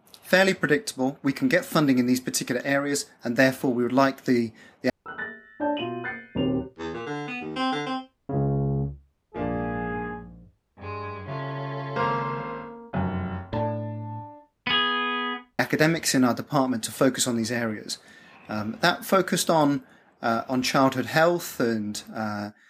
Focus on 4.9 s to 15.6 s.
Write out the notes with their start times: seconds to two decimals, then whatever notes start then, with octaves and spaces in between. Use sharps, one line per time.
5.06 E6 F#6
5.18 F#6 A6 A#6
5.60 D4 C#5 D5 A5 G6
5.77 B2 F4 D#7 F#7
6.04 F#6 G6 A6 C7 C#7
6.35 D#1 D#2 C3 F#4 C#5 F7
6.78 E2
6.94 A#2
7.06 D3
7.28 B3
7.41 D#2
7.56 C4
7.72 D3
7.86 C4
8.29 C#2 C#3
9.34 A#1 G#2 F3 A#3 D4 G#4
10.76 G2 G#3
11.27 C#3 G3 C#4 F4 A4 E5
11.96 G#1 A#3 C5
12.93 F1 F#2
13.53 A2 D4 A5
14.67 B3 G#4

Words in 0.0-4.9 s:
fairly predictable. We can get funding in these particular areas, and therefore we would like the the